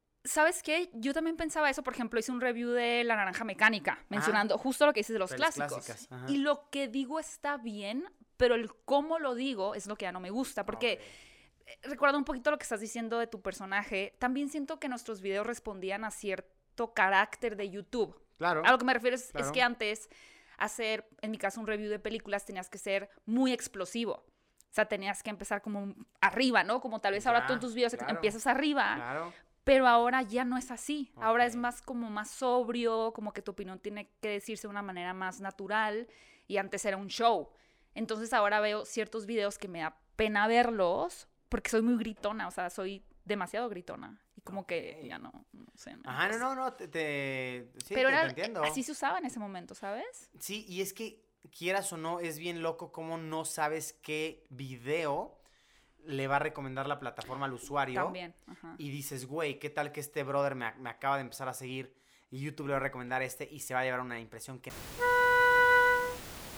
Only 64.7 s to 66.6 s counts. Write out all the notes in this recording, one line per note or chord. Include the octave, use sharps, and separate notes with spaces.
B4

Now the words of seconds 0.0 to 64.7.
¿sabes qué? Yo también pensaba eso, por ejemplo, hice un review de La Naranja Mecánica, mencionando justo lo que dices de los clásicos. clásicas. Y lo que digo está bien, pero el cómo lo digo es lo que ya no me gusta, porque... Recuerdo un poquito lo que estás diciendo de tu personaje. También siento que nuestros videos respondían a cierto carácter de YouTube. Claro. A lo que me refiero es, es que antes hacer, en mi caso, un review de películas tenías que ser muy explosivo. O sea, tenías que empezar como arriba, ¿no? Como tal vez ahora Ya, tú en tus videos claro. empiezas arriba. Claro. Pero ahora ya no es así. Ahora es más como más sobrio, como que tu opinión tiene que decirse de una manera más natural y antes era un show. Entonces ahora veo ciertos videos que me da pena verlos porque soy muy gritona, o sea, soy demasiado gritona. Y como que ya no, no sé. no, Ajá, no, no, no, te, te- sí, Pero te- era, te entiendo. así se usaba en ese momento, ¿sabes? Sí, y es que quieras o no, es bien loco cómo no sabes qué video le va a recomendar la plataforma al usuario. También. Ajá. Y dices, güey, ¿qué tal que este brother me, me acaba de empezar a seguir y YouTube le va a recomendar este y se va a llevar una impresión que